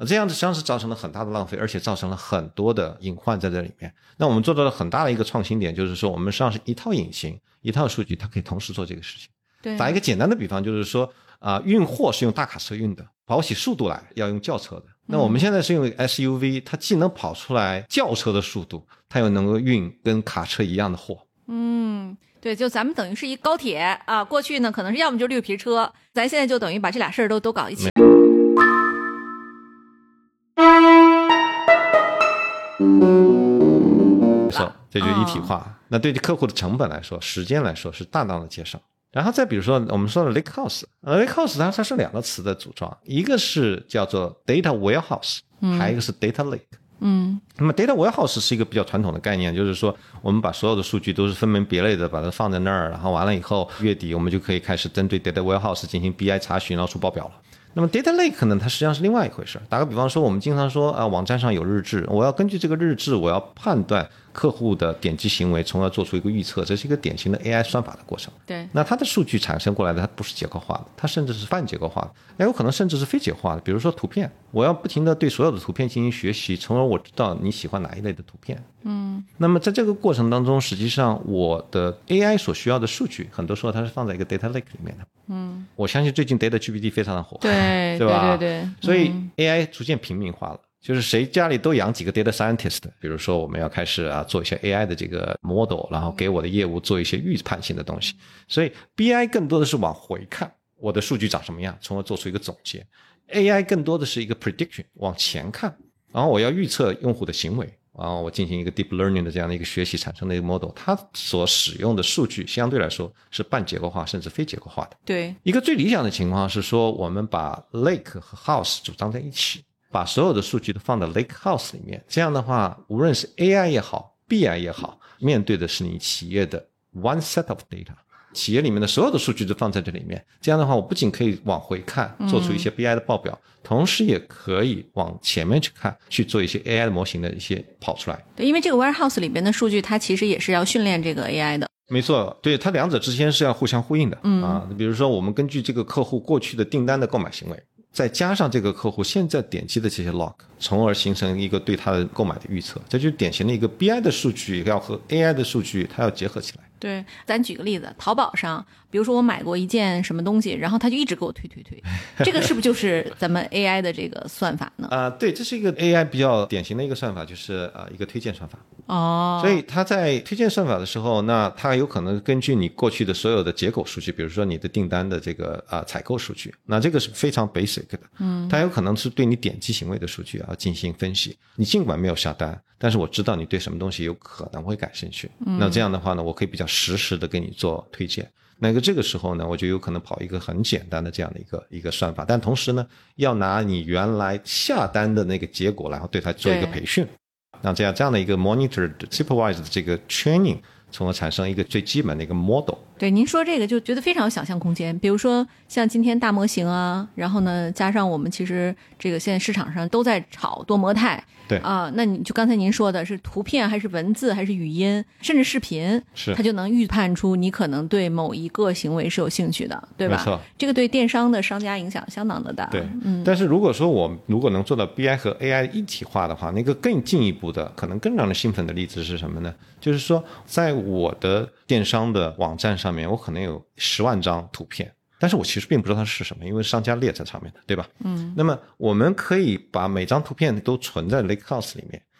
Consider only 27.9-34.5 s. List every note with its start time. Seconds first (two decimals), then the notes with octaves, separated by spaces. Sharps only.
27.96 A#3 D4 F4 A#4
28.57 C6 D#6 E6 A6
30.58 E4
31.30 A#5
31.68 E5
31.94 D#5
32.21 E6
32.79 G2
33.01 F#3
33.28 B2
33.59 D#2
33.79 D1
33.98 G2
34.21 A#2